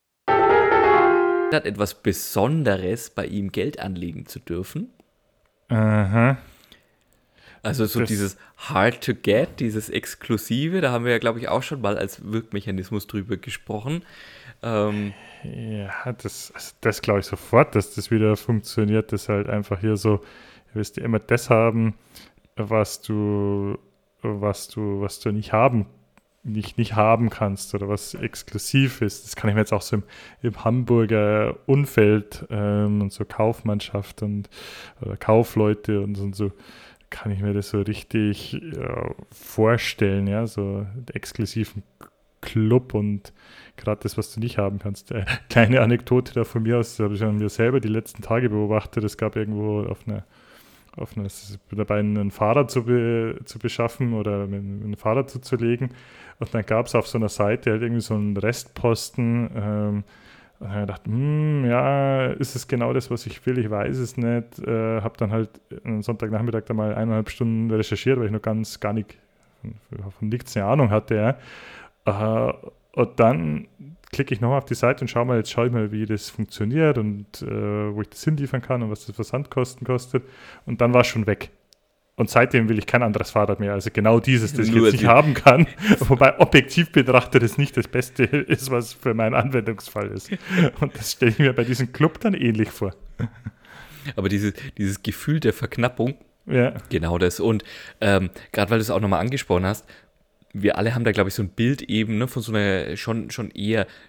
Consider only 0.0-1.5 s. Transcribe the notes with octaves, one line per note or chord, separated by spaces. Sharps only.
G4 A4
G4 A4
G#4 A#4
G#4 A#4
G4 A4
F#4 G#4
F4 G4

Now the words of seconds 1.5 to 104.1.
hat, etwas Besonderes bei ihm Geld anlegen zu dürfen. Aha. Also so das dieses Hard to Get, dieses Exklusive, da haben wir ja, glaube ich, auch schon mal als Wirkmechanismus drüber gesprochen. Ähm, ja, das, also das glaube ich sofort, dass das wieder funktioniert, dass halt einfach hier so, du wirst ja immer das haben, was du, was du, was du nicht haben nicht, nicht haben kannst oder was exklusiv ist. Das kann ich mir jetzt auch so im, im Hamburger Umfeld ähm, und so Kaufmannschaft und oder Kaufleute und, und so kann ich mir das so richtig ja, vorstellen, ja, so exklusiven Club und gerade das, was du nicht haben kannst. Äh, kleine Anekdote da von mir aus, habe ich an mir selber die letzten Tage beobachtet. Es gab irgendwo auf einer auf eine, dabei ein Fahrrad zu, be, zu beschaffen oder ein Fahrrad zuzulegen. Und dann gab es auf so einer Seite halt irgendwie so einen Restposten. Ähm, und dann dachte hm, ja, ist es genau das, was ich will? Ich weiß es nicht. Äh, habe dann halt am Sonntagnachmittag da mal eineinhalb Stunden recherchiert, weil ich noch ganz gar nicht von, von nichts eine Ahnung hatte. Ja. Äh, und dann klicke ich nochmal auf die Seite und schaue mal, jetzt schaue ich mal, wie das funktioniert und äh, wo ich das hinliefern kann und was das Versandkosten kostet. Und dann war es schon weg. Und seitdem will ich kein anderes Fahrrad mehr. Also genau dieses, das ich jetzt nicht haben kann. Wobei objektiv betrachtet es nicht das Beste ist, was für meinen Anwendungsfall ist. Und das stelle ich mir bei diesem Club dann ähnlich vor. Aber dieses, dieses Gefühl der Verknappung, ja. genau das. Und ähm, gerade weil du es auch nochmal angesprochen hast, wir alle haben da, glaube ich, so ein Bild eben ne, von so einer schon, schon eher